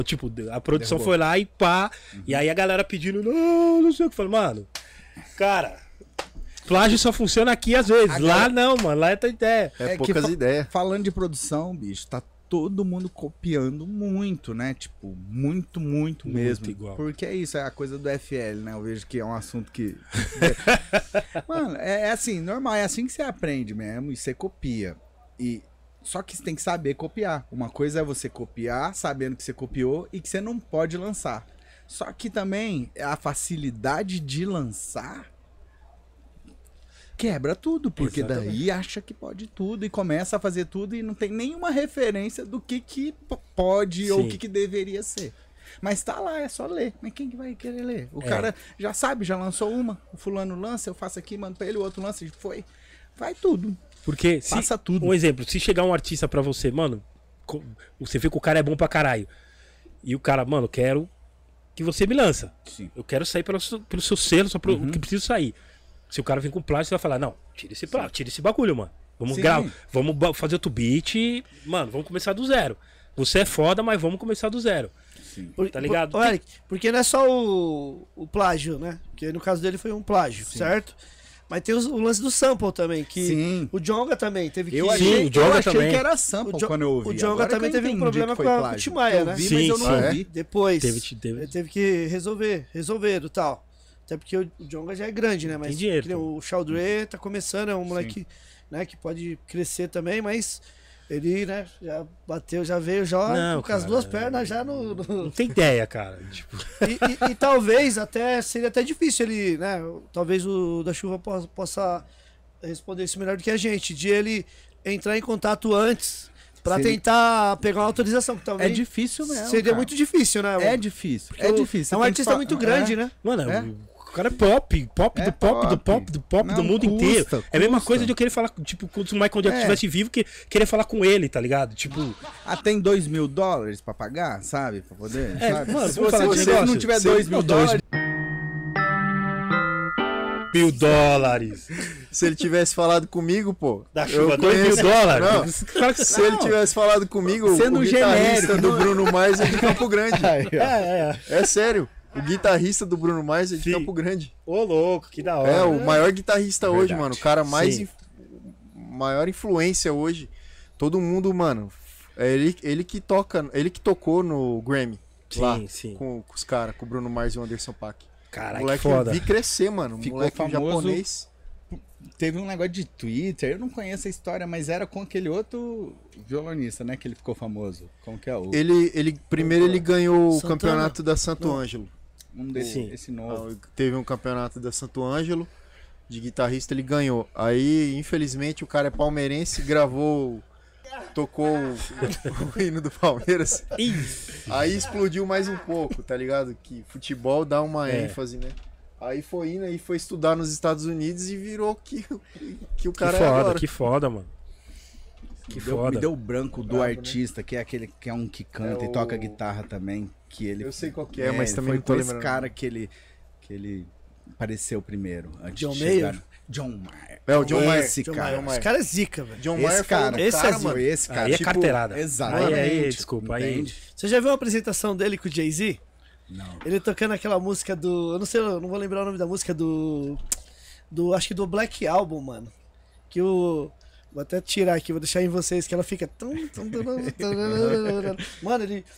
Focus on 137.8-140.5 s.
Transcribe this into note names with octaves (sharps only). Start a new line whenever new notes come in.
D2 D#3 D#4 A#6
G3 E6 A6 B6
E3 C5 D#6 F6 B6
A3 B3 D4 G4 F#7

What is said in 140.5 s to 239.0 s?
mil dólares. Se ele tivesse falado comigo, pô. Da chuva, dois mil dólares. Não, que- se ele tivesse falado comigo, Sendo o guitarrista genérico, do não- Bruno Mars é de Campo Grande. Ó. É, é. É sério. O guitarrista do Bruno Mars é de Sim. Campo Grande. Ô, louco, que da hora. É, o maior guitarrista hoje, Verdade. mano. O cara mais. Inf- Maior influência hoje. Todo mundo, mano. É ele, ele que toca. Ele que tocou no Grammy. Sim, lá, sim. Com, com os caras, com o Bruno Mars e o Anderson Paak. Caralho, que moleque foda. vi crescer, mano. Ficou moleque famoso. japonês. Teve um negócio de Twitter, eu não conheço a história, mas era com aquele outro violonista, né? Que ele ficou famoso. Como que é o. Ele, ele, primeiro ele ganhou o campeonato da Santo Não. Ângelo. Um desse, Sim. esse novo. Teve um campeonato da Santo Ângelo de guitarrista, ele ganhou. Aí, infelizmente, o cara é palmeirense, gravou, tocou o, o hino do Palmeiras. Aí explodiu mais um pouco, tá ligado? Que futebol dá uma É. ênfase, né? Aí foi indo, aí foi estudar nos Estados Unidos e virou que, que o Que cara é foda, agora. que foda, mano. Que me, deu, foda. me deu o branco do Brabo, né? artista, que é aquele que é um que canta É e toca o- guitarra também. Que ele, Eu sei qual que é, mas ele também foi não tô com esse lembrando. cara que ele, que ele apareceu primeiro. Antes John de chegar- Mayer? John Mayer. É, o John Mayer. Esse John cara. Mayer. Esse cara é zica, velho. John Esse Mayer cara, esse é cara, zica. mano. Esse cara. Aí é tipo, carteirada. Exatamente. Aí, aí, desculpa, aí-? Você já viu a apresentação dele com o Jay-Z? Não. Ele tocando aquela música do. Eu não sei, eu não vou lembrar o nome da música do. Do. Acho que do Black Album, mano. Que o. Vou até tirar aqui, vou deixar em vocês que ela fica. Mano, ele.